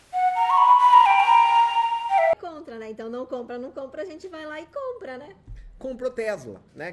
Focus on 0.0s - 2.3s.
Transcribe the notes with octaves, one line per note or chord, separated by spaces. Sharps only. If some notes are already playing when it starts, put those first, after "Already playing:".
F#5
A#5
C#6
B5
B5
A#5
G5
A#5
G5
E5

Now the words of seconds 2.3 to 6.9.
contra, né? Então não compra, não compra, a gente vai lá e compra, né? comprou Tesla, né?